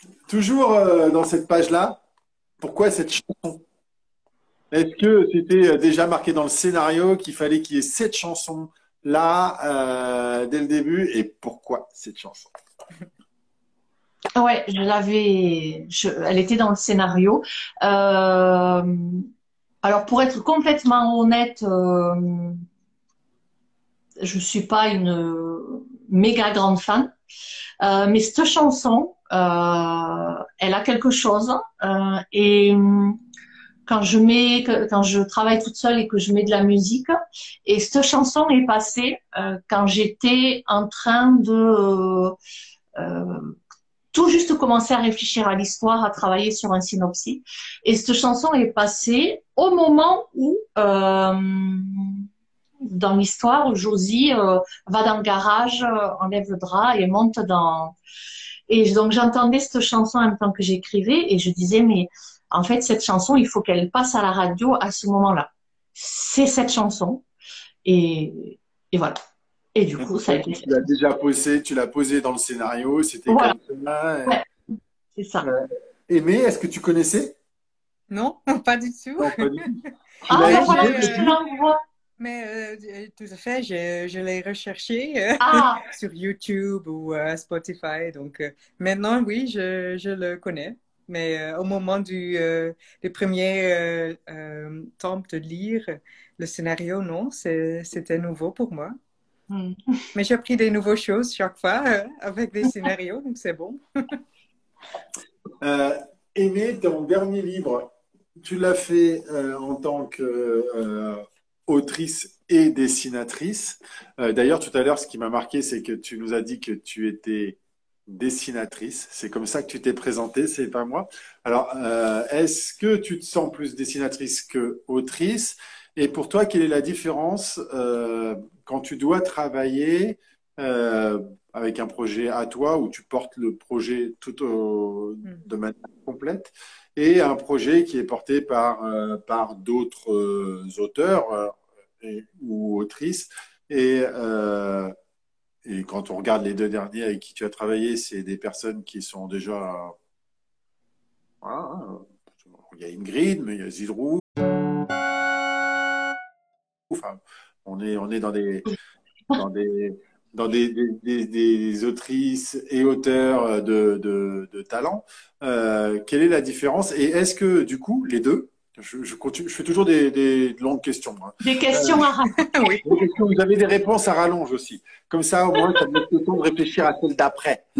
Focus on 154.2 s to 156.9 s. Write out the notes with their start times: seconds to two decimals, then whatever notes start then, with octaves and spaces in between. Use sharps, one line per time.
154.37 D3 F#3
154.90 C#4 F5 F#5 F#6